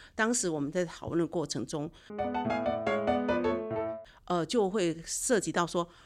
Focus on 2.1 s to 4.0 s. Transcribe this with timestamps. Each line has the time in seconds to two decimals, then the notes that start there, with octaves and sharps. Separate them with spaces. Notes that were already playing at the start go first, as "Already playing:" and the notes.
Already playing: G#3
2.18 D5 F#5
2.24 B3
2.34 F#5 A5
2.45 A2
2.50 F5 G#5
2.66 A2 D5 F#5
2.87 G#3 C#5 F5
3.07 B3 D5 F#5
3.28 F3 B4 D5
3.44 A4 C#5
3.50 A3
3.70 A2
3.76 A4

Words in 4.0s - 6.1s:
呃，就会涉及到说，